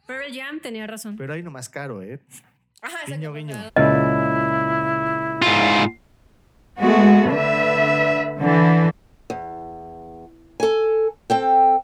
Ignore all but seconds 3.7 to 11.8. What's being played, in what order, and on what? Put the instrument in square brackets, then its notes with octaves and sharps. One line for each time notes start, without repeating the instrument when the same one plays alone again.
[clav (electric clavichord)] C#2 A#2 C#3 [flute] E4 [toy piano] D#5
[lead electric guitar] G#2 F4
[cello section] G#3 A3 B3 F#4
D3 B4 E5
D3 E3
[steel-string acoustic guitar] E2
A4 G#5
C4 A4 G5